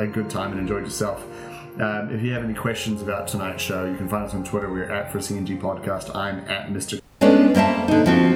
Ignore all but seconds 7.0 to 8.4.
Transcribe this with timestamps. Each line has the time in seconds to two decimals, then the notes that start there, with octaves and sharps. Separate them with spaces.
7.21 G#3 A3 B3 C#4 D4 D5
7.55 G3 A#3 C5 E5 A5
7.88 D3 D#4
8.06 F3 C4 F#4